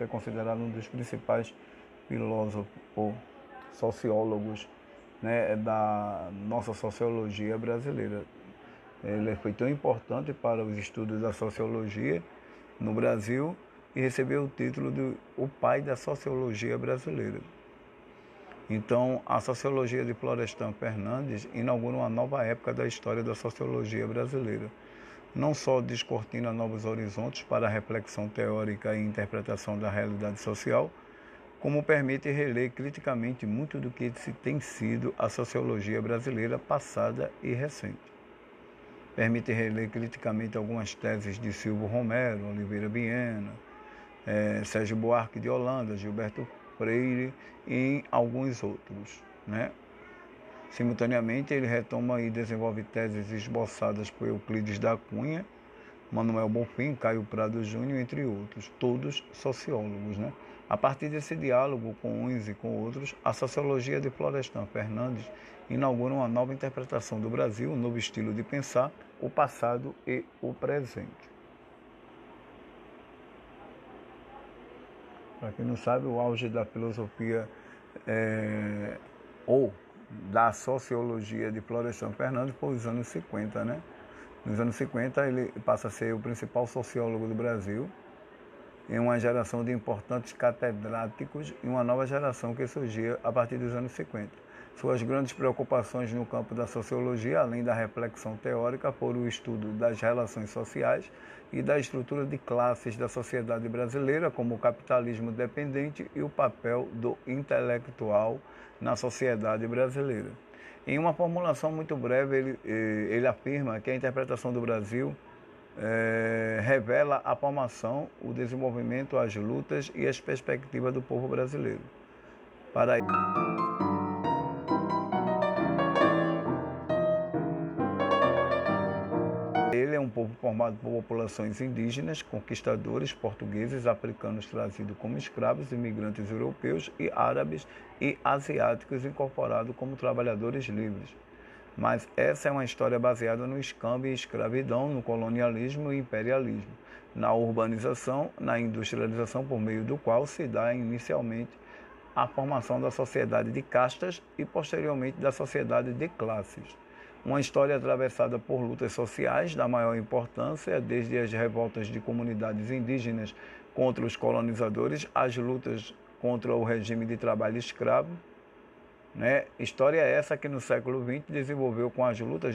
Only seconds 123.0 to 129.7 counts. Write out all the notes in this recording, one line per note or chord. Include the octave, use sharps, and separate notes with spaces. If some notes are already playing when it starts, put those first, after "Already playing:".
Already playing: G2 D#3 F#3
D#6
E6
A1 A2 F3 D6
C6
G2 D3 F#3 B5
F1 D#2 C#3 A#5
G#2 E3 G3 C4 B5
B5
C2 B2 F#3 F#5
D#5
D5
E2 C#3 E3 G3 D5
C#5
C#5
A1 A2 E3 G#3 C4 D5
F2 C3 D#3
E2 C3 F3 D#5
D#2 C#3 E3 G#3
G2 D3 G3 C4
C#5
C#5
F1 F2 C3 D5
C#5
D5
G#1 F#2 D#3 G3 D5
A#1 G#2 F3 A#3 D#4
A2 F3 A#3 D#4 F#5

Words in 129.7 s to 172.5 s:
ele, é um povo formado por populações indígenas, conquistadores, portugueses, africanos trazidos como escravos, imigrantes europeus e árabes e asiáticos incorporados como trabalhadores livres. Mas essa é uma história baseada no escâmbio e escravidão, no colonialismo e imperialismo, na urbanização, na industrialização, por meio do qual se dá inicialmente a formação da sociedade de castas e posteriormente da sociedade de classes uma história atravessada por lutas sociais da maior importância, desde as revoltas de comunidades indígenas contra os colonizadores, as lutas contra o regime de trabalho escravo. Né? História essa que no século XX desenvolveu com as lutas